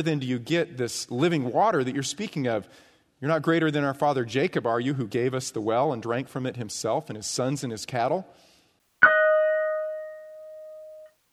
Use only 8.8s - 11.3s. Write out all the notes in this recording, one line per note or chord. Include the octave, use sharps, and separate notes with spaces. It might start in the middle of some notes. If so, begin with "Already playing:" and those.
D#5 D#6 F#6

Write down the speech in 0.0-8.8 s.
then do you get this living water that you're speaking of? You're not greater than our father Jacob, are you, who gave us the well and drank from it himself and his sons and his cattle?